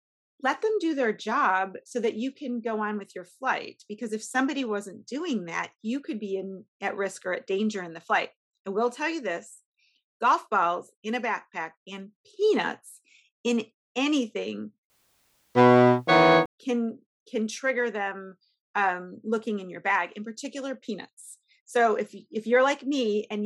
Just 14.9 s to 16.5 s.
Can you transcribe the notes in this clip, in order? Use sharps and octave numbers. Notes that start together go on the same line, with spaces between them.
B2
D#3 E3 B3 C#5